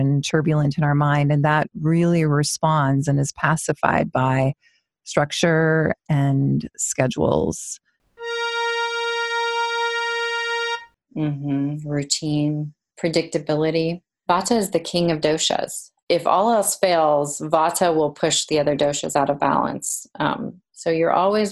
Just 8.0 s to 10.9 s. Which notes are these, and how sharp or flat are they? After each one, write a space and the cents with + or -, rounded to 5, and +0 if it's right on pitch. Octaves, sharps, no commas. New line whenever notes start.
A#4 +0 A#5 +0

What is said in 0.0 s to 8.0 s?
and turbulent in our mind. And that really responds and is pacified by structure and schedules